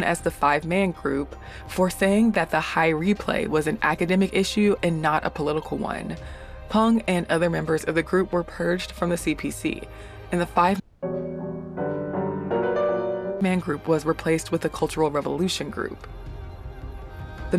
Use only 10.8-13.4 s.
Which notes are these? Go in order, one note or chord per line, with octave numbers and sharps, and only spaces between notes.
E2 B2 G3 C#5
E2 B2 G3
F#2 D3 G3 B4
F#2 D3 G3
A#2 F#3 A#4
B4
D5
A#2 F#3
G3